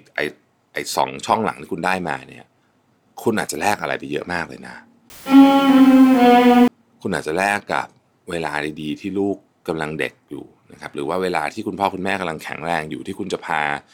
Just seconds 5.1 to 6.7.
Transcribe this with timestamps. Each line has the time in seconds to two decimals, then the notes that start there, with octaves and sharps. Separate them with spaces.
5.28 C#4
5.72 C4
6.16 B3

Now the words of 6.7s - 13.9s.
คุณอาจจะแลกกับเวลาดีๆ ที่ลูกกำลังเด็กอยู่นะครับหรือว่าเวลาที่คุณพ่อคุณแม่กำลังแข็งแรงอยู่ที่คุณจะพา